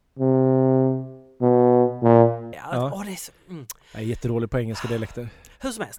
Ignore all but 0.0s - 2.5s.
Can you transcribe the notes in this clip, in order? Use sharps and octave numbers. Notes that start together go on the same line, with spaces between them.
C3
B2
A#2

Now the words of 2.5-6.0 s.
Ja. Åh, det är så, mm. Jag är jättedålig på engelska dialekter. Hur som helst.